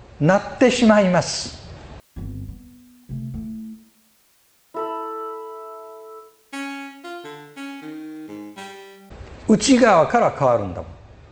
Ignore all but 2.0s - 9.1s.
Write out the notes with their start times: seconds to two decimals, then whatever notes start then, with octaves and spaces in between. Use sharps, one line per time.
2.16 G1 C4
2.48 B3
3.09 C3 A3
3.34 A3 E4
4.74 E4 A4 B5
6.53 C#4
7.04 F4
7.24 D3
7.57 C#4
7.82 D#3
8.28 G#2
8.57 G3